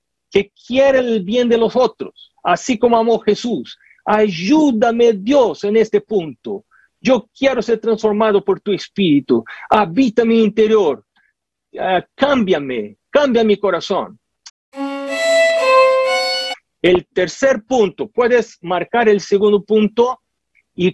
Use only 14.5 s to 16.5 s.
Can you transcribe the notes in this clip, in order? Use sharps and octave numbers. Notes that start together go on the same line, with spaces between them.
C#4
E5
C5
F#5